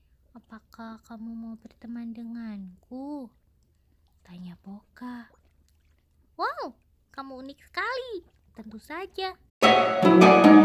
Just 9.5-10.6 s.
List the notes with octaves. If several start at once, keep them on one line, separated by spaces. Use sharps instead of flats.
C#5 D#5 E5 F#5
F#3 E4
D5 D#5 F#5 G#5
G#3 D#4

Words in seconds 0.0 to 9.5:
Apakah kamu mau berteman denganku? Tanya Poka. Wow, kamu unik sekali. Tentu saja,